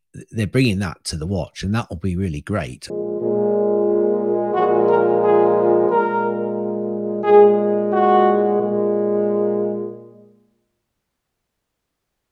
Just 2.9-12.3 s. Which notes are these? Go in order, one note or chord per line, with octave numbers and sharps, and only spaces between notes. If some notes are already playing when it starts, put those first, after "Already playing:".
Already playing: A#2 F3 G#3
A#2 G#3
A#2 F3 G#3 F#4
A#4
G#4
A#2 G#3 A#4
A#2 G#3 G#4
F#4
A#2 G#3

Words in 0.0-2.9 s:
they're bringing that to the watch, and that will be really great.